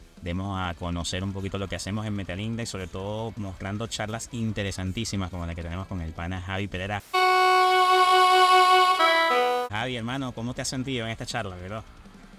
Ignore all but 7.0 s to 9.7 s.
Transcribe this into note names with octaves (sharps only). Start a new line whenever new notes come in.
F#4
F#4
E4
B3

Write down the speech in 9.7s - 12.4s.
Javi, hermano, ¿cómo te has sentido en esta charla, verdad?